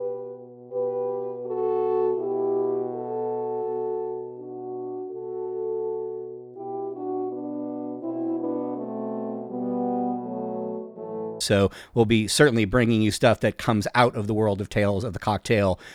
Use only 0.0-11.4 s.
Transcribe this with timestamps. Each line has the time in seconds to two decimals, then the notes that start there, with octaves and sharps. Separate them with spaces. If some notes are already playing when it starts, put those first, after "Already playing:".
Already playing: B2 G4 B4
0.71 B2 G4 B4
1.44 F#4 A4
2.17 B2 E4 G4
2.91 F#4 A4
3.64 B2
4.37 D4 F#4
5.10 B2 F#4 A4
6.56 B2 E4 G4
6.93 D4 F#4
7.29 B3 D4
8.02 B2 C4 E4
8.39 B3 D4
8.75 A3 C4
9.48 B2 G3 B3
10.22 F#3 A3
10.95 A2 E3 F#3 A3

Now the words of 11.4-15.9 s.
So we'll be certainly bringing you stuff that comes out of the world of Tales of the Cocktail